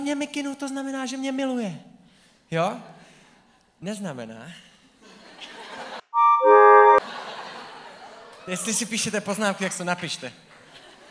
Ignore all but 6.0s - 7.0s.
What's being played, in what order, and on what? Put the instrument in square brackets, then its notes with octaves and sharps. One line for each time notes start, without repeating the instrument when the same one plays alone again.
[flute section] A#5 D6
D#4 G#4 C5 A#5 D6